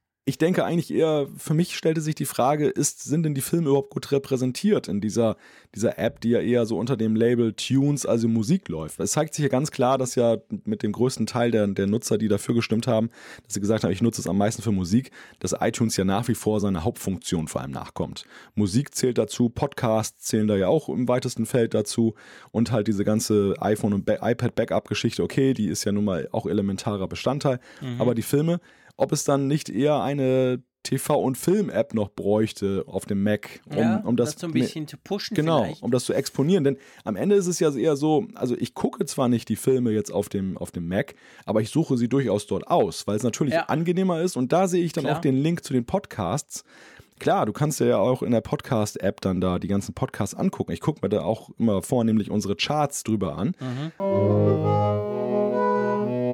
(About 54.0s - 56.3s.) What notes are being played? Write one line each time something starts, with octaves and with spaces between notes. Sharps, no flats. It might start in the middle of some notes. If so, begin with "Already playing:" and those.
Already playing: G3
G#2 F4
F4
D#3
G4
G#2
G#4
G#3
B2
G#3
G#3 B4
B2
B2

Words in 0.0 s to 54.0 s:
ich denke eigentlich eher, für mich stellte sich die Frage, ist, sind denn die Filme überhaupt gut repräsentiert in dieser, dieser App, die ja eher so unter dem Label Tunes, also Musik läuft? Es zeigt sich ja ganz klar, dass ja mit dem größten Teil der, der Nutzer, die dafür gestimmt haben, dass sie gesagt haben, ich nutze es am meisten für Musik, dass iTunes ja nach wie vor seine Hauptfunktion vor allem nachkommt. Musik zählt dazu, Podcasts zählen da ja auch im weitesten Feld dazu und halt diese ganze iPhone- und iPad-Backup-Geschichte, okay, die ist ja nun mal auch elementarer Bestandteil, mhm. aber die Filme, ob es dann nicht eher eine TV- und Film-App noch bräuchte auf dem Mac, um, ja, um das, das so ein bisschen zu pushen. Genau, vielleicht. um das zu exponieren. Denn am Ende ist es ja eher so, also ich gucke zwar nicht die Filme jetzt auf dem, auf dem Mac, aber ich suche sie durchaus dort aus, weil es natürlich ja. angenehmer ist. Und da sehe ich dann Klar. auch den Link zu den Podcasts. Klar, du kannst ja auch in der Podcast-App dann da die ganzen Podcasts angucken. Ich gucke mir da auch immer vornehmlich unsere Charts drüber an. Mhm.